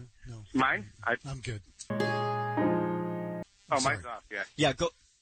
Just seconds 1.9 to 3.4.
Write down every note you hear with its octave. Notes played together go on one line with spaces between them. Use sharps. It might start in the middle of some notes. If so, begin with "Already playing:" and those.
Already playing: A#2 G#3 C#5
G#4
F3 G#3 D#4